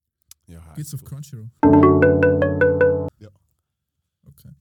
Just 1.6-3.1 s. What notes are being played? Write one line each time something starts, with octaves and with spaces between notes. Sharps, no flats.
F#2 D3 A3 D4
D4
F#4
B4
B4
C#5
B4
B4